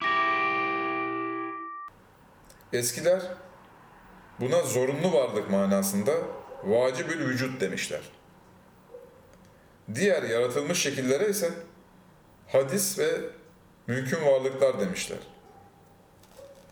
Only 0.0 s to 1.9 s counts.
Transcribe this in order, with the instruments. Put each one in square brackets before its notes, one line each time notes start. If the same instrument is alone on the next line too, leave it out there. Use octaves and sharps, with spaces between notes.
[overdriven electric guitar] E4 G4 [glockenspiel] D6 A#6